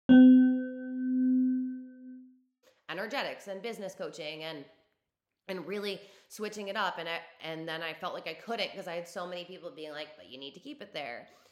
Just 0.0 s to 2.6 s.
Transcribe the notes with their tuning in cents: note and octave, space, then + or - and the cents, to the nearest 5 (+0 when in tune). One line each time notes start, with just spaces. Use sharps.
C4 -40